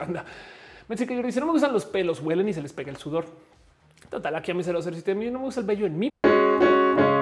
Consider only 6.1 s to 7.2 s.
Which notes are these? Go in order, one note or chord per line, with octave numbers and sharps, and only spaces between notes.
G#3 C#4 F#4
G#3 C#4 F#4
C#3 G#3 C#4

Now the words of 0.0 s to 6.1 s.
Anda. Me dice que yo dice no me gustan los pelos, huelen y se les pega el sudor. Total, aquí a mí se los a mí no me gusta el bello en mí,